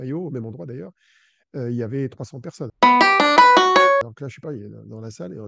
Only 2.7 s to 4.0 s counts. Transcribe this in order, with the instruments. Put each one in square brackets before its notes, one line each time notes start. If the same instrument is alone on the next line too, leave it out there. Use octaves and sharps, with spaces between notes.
[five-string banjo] B3
G4
D4
B4
F#4
C#5